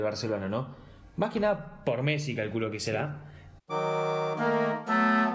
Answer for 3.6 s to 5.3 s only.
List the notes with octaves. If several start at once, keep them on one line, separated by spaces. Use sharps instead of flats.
D#3 F#3 D6
D#3 A3 A#3
F#3 A3 B3